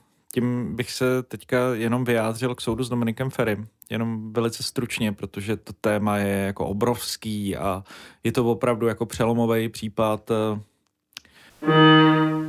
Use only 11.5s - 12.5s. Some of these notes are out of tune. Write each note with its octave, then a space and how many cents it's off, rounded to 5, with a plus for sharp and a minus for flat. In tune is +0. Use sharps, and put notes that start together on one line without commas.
D#3 +10